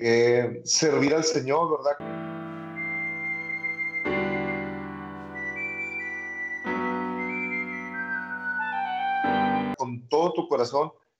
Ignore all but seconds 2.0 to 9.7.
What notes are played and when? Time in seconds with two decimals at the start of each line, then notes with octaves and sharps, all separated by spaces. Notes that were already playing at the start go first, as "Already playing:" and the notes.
Already playing: G2 E3 A3 D4 G4
2.76 C7
4.05 E2 D3 G3 D4 F#4
5.35 B6
5.56 D7
5.78 D7
5.99 B6
6.64 G2 F#3 B3
7.18 C7
7.29 D7
7.50 C7
7.66 C7
7.72 B6
7.93 G6
8.06 G6
8.15 F#6
8.37 F#6
8.59 A5
8.72 G5
8.85 F#5
8.98 G5
9.24 F#2 D3 G3 B3